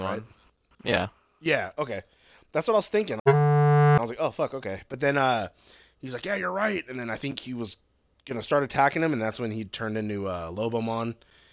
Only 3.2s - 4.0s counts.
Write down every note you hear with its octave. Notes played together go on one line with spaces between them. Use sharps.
C#3
D3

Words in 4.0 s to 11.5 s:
I was like, oh fuck, okay. But then uh he's like, Yeah, you're right. And then I think he was gonna start attacking him and that's when he turned into uh Lobomon.